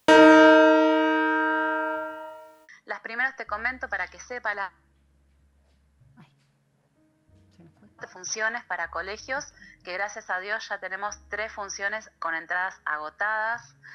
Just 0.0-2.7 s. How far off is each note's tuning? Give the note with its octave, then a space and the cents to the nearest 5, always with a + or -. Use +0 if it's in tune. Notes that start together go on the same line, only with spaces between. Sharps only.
D#4 +15 A#4 -35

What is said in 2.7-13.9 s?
Las primeras te comento para que sepa la funciones para colegios, que gracias a Dios ya tenemos tres funciones con entradas agotadas,